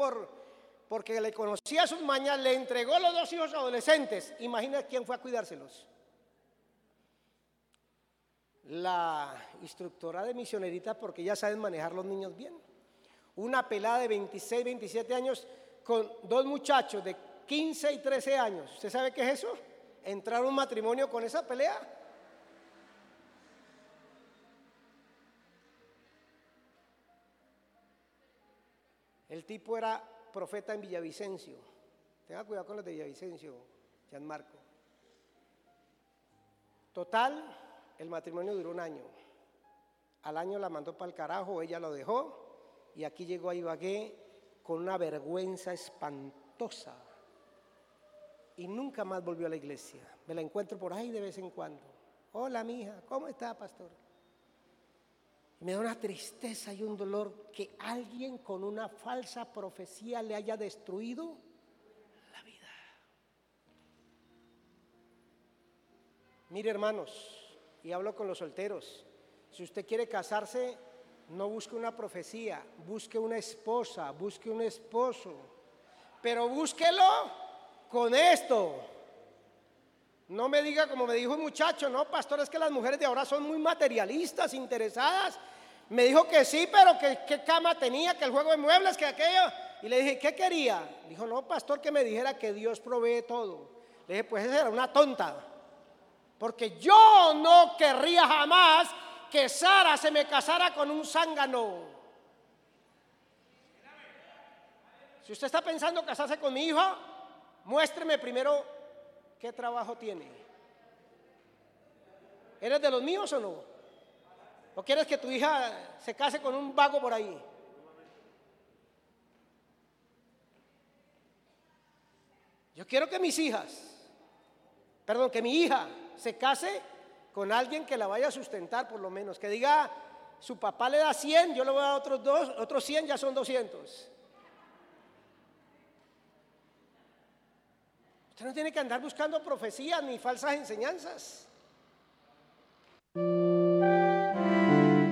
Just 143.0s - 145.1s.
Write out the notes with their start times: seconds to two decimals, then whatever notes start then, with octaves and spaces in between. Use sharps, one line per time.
143.16 F3 D5
143.82 G4 G5
144.34 G3 E4 F4 C5
144.69 D3 F#5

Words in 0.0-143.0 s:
por porque le conocía sus mañas le entregó los dos hijos adolescentes. Imagina quién fue a cuidárselos. La instructora de misionerita porque ya saben manejar los niños bien. Una pelada de 26, 27 años con dos muchachos de 15 y 13 años. ¿Usted sabe qué es eso? Entrar un matrimonio con esa pelea? El tipo era profeta en Villavicencio. Tenga cuidado con los de Villavicencio, Gianmarco. Total, el matrimonio duró un año. Al año la mandó para el carajo, ella lo dejó y aquí llegó a Ibagué con una vergüenza espantosa y nunca más volvió a la iglesia. Me la encuentro por ahí de vez en cuando. Hola, mi hija, ¿cómo está, pastor? me da una tristeza y un dolor que alguien con una falsa profecía le haya destruido la vida. Mire, hermanos, y hablo con los solteros. Si usted quiere casarse, no busque una profecía, busque una esposa, busque un esposo, pero búsquelo con esto. No me diga como me dijo un muchacho, no, pastor, es que las mujeres de ahora son muy materialistas, interesadas. Me dijo que sí, pero que qué cama tenía, que el juego de muebles, que aquello. Y le dije, ¿qué quería? Dijo, no, pastor, que me dijera que Dios provee todo. Le dije, pues esa era una tonta. Porque yo no querría jamás que Sara se me casara con un zángano. Si usted está pensando casarse con mi hijo, muéstreme primero ¿qué trabajo tiene? ¿Eres de los míos o no? ¿O quieres que tu hija se case con un vago por ahí? Yo quiero que mis hijas, perdón, que mi hija se case con alguien que la vaya a sustentar por lo menos, que diga, su papá le da 100, yo le voy a dar otros dos, otros 100 ya son 200. Usted no tiene que andar buscando profecías ni falsas enseñanzas.